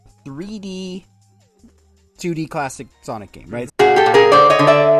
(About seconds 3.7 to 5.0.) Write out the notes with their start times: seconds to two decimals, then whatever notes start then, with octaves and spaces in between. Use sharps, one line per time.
3.79 A#2 F#4 G#4
3.96 G4 A4
4.06 A#2
4.14 G#4 A#4
4.32 D3 C5 D5
4.50 C#5 D#5
4.59 D3
4.67 D5 E5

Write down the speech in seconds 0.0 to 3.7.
3D, 2D classic Sonic game, right?